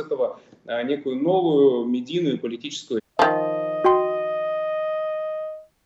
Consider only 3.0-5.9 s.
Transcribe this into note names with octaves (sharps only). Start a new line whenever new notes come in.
D#3 F3 D#5
F#4 G5 C6